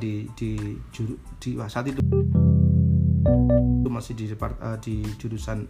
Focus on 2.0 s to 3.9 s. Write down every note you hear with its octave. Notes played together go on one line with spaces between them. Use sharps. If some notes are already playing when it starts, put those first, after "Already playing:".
Already playing: F2 C3 E3 G3
G4
F2 C3 E3 G3
B1 B2 B3 D5
D5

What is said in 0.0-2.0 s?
di di, juru, di saat itu